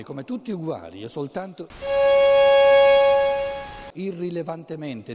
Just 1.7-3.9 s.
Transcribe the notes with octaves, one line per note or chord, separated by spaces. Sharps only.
C#5 G#5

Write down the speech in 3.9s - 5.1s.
irrilevantemente